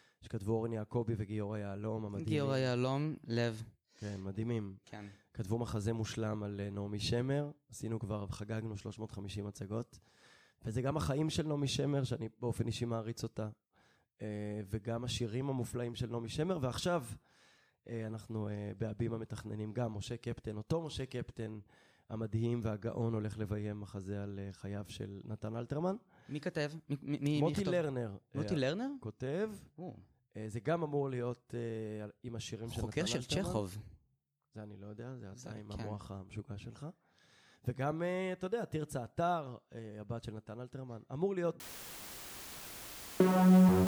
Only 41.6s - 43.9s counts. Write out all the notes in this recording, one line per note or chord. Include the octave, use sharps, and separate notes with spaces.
F#3
F#2